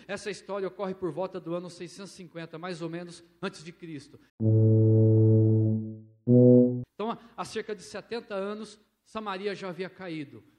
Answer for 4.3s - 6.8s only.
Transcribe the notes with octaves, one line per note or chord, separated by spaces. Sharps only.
A2
B2